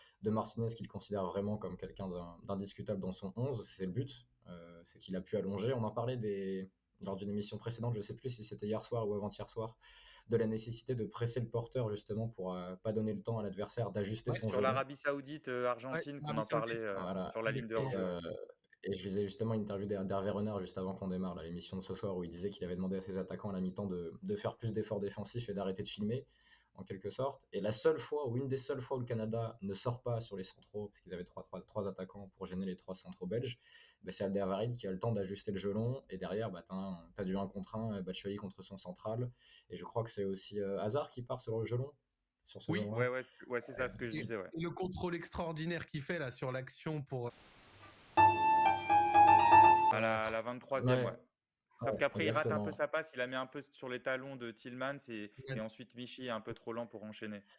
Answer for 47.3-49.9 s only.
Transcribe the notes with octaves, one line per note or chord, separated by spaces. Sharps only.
A5
G5
G#5
G#5
A5
A#5
A5
A5